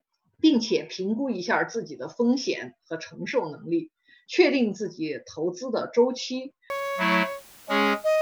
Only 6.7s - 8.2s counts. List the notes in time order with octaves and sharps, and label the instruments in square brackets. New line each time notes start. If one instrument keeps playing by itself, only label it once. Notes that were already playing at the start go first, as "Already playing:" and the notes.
Already playing: [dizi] C#5
[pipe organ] F#3 A3 E4
[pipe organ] G#3 C#4 G#4 [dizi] C#5
[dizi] D#5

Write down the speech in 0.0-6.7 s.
并且评估一下自己的风险和承受能力，确定自己投资的周期，